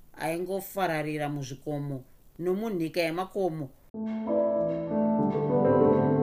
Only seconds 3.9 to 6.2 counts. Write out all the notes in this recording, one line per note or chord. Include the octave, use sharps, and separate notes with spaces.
A3
C4 E4 B4 D5
E3
A3 D4
D3 G3
A3
G3 B3 D4
C4
D3 A3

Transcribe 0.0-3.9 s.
aingofararira muzvikomo nomunhika yemakomo